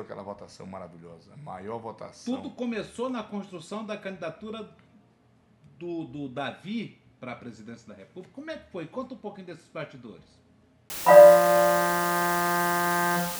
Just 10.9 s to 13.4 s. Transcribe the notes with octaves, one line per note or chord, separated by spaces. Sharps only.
F3 D5 F5 B5